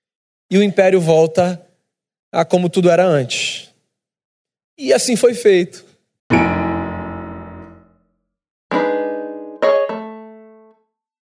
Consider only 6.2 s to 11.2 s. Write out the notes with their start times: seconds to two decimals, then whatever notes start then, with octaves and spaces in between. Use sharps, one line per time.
6.30 F1 F#2 E4 G#5 D7
8.71 G#3 D4 D#4 B4
9.62 G#4 C#5 D#5
9.89 A3